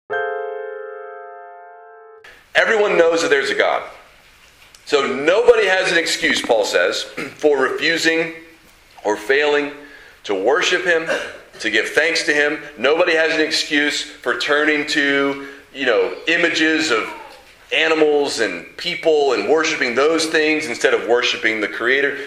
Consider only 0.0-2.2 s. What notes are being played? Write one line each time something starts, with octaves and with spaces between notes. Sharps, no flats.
G#4 A4 C5 F5 G6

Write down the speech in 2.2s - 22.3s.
everyone knows that there's a God. So nobody has an excuse, Paul says, for refusing or failing to worship him, to give thanks to him. Nobody has an excuse for turning to, you know, images of animals and people and worshiping those things instead of worshiping the creator.